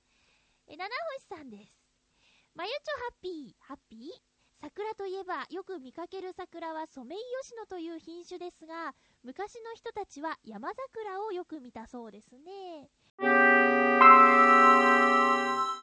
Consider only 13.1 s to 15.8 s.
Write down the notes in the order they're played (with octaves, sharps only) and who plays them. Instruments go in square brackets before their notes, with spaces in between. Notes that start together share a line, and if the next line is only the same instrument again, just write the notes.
[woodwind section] C#3 B3 G4
[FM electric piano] C6 E6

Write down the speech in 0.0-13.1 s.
え、七星さんです。まゆちょハッピー、ハッピー？桜といえばよく見かける桜はソメイヨシノという品種ですが、昔の人たちは山桜をよく見たそうですね。